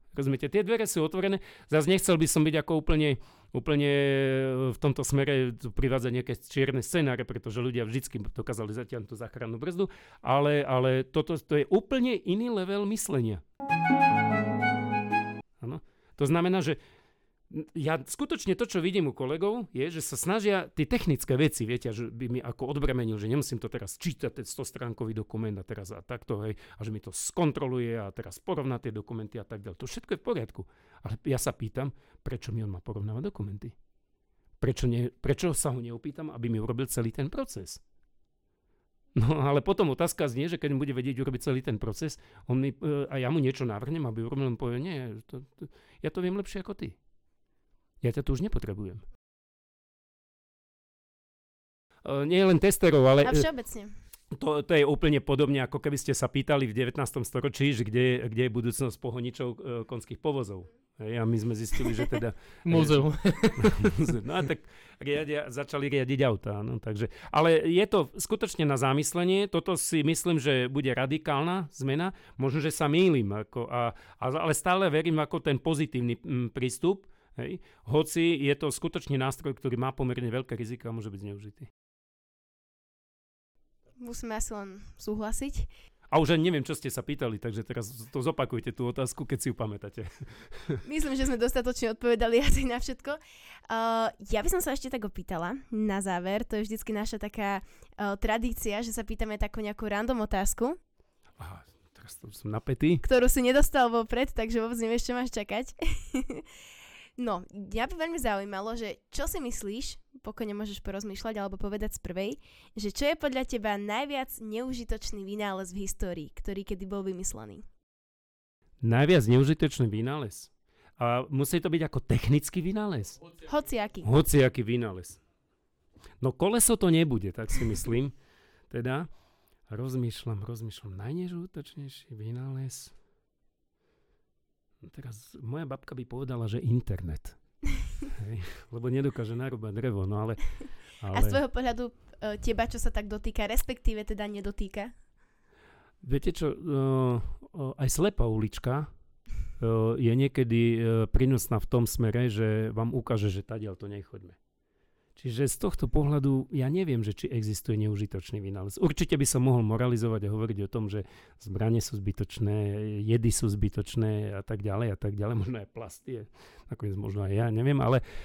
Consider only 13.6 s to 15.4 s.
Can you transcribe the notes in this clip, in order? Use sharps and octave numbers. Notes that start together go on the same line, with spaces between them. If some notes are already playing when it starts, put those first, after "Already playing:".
Already playing: C#4
E3 G#5
F#5
C#4
G#5
A2
F#5
G#3 E5
B3
F#5
B3
G#3 G#5
E4 G#5